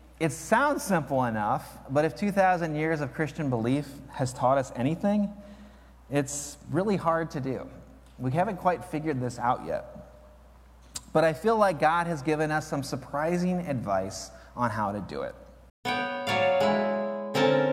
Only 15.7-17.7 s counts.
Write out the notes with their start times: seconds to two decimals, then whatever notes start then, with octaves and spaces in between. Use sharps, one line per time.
15.85 B3 C#5 G5
16.27 F#3 C#5 D5 F5
16.60 G#3 E4
17.34 D3 C4 C#4 A#4 A5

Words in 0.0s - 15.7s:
it sounds simple enough, but if 2,000 years of Christian belief has taught us anything, it's really hard to do. We haven't quite figured this out yet. But I feel like God has given us some surprising advice on how to do it.